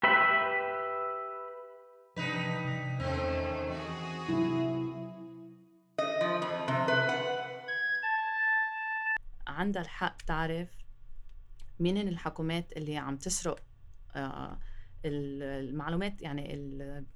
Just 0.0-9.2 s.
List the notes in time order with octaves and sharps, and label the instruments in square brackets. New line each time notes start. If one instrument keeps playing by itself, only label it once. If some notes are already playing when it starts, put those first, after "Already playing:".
[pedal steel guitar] G4 B4 E5 B5
[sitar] G2 D#4 B4 [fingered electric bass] C3 E3 F3
[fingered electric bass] C3
[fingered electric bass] E2 [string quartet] D#3 A3 C#4 [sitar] C4
[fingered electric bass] E3 [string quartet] F#4 G#4
[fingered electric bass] C3 F#3 [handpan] E4
[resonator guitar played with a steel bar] D#5
F3
F2
C3
B4
F#5
[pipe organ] G#6
A5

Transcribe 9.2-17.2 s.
عندها الحق تعرف مين الحكومات اللي عم تسرق آه المعلومات يعني